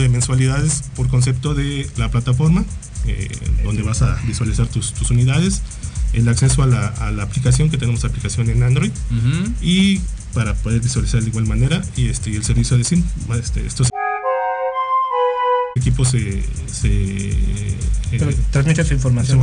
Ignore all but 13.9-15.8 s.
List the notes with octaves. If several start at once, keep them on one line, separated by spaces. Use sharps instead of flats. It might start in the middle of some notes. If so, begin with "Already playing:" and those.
G#4 F#5 G5
C5 F#5 A#5
C6
B4 G#5 B5